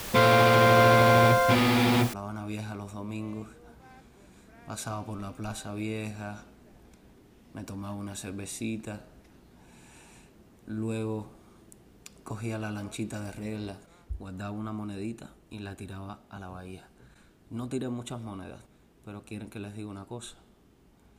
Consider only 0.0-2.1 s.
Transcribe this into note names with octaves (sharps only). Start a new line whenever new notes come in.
A#2 A3 C5 F5
A#2 B3